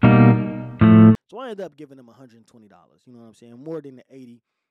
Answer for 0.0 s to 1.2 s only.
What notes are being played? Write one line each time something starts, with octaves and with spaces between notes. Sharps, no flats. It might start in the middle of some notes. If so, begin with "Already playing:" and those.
B2 G3 A#3 D#4
A2 F3 A3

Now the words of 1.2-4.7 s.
So I ended up giving him $120. You know what I'm saying? More than the 80.